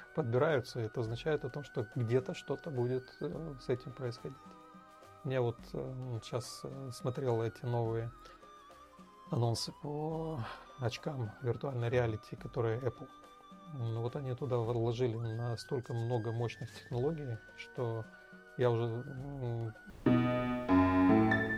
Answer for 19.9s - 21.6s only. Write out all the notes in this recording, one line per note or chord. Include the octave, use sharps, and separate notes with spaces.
B2
F#2
A2
A6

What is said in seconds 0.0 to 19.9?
подбираются. Это означает о том, что где-то что-то будет э, с этим происходить. Я вот сейчас смотрел эти новые анонсы по очкам виртуальной реалити, которые Apple. Ну, вот они туда вложили настолько много мощных технологий, что я уже,